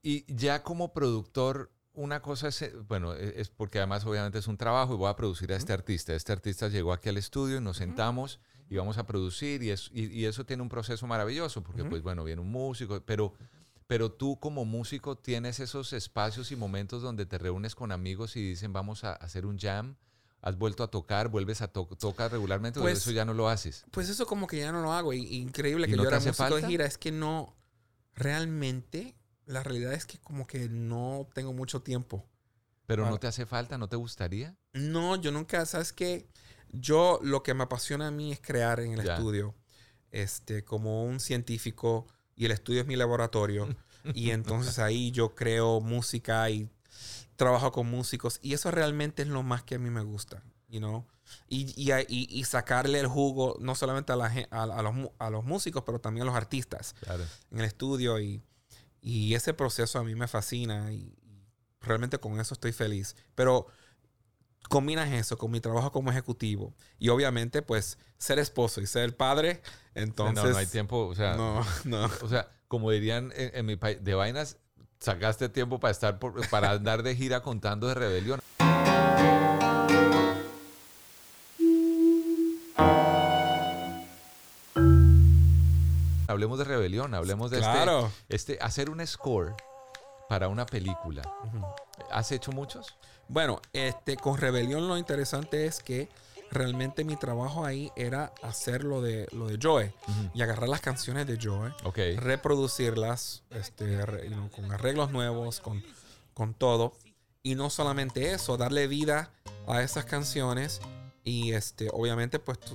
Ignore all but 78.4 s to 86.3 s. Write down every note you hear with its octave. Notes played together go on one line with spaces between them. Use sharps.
E2 F3 C#4 C5
C#3 G3 C#4 G4 A#4
G2 D#3 D4
A#3
G2 A#4 A#5
E4 F#4
E4
F2 D#3 E4 F#5
E2 C#3 E4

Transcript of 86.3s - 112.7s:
Hablemos de rebelión, hablemos de este, este, hacer un score para una película. ¿Has hecho muchos? Bueno, este con rebelión lo interesante es que realmente mi trabajo ahí era hacer lo de, lo de Joe y agarrar las canciones de Joe, reproducirlas este, con arreglos nuevos, con, con todo. Y no solamente eso, darle vida a esas canciones. Y este, obviamente, pues